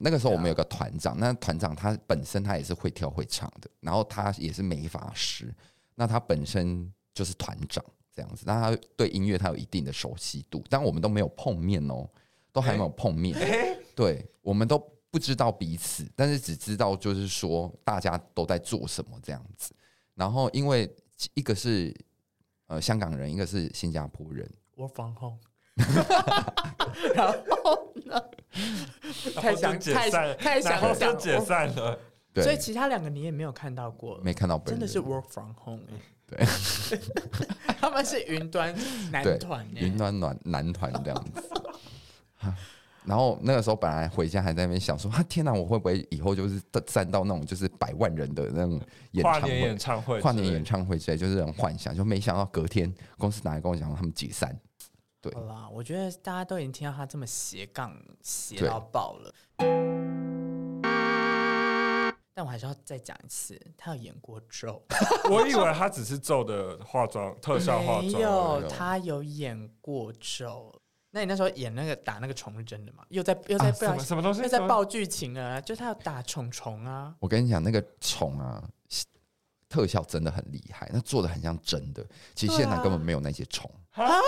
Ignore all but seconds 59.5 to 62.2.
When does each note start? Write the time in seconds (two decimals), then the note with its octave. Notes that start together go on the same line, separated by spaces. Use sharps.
59.59 E3 C4 G#5
60.84 A#3 G4 C#6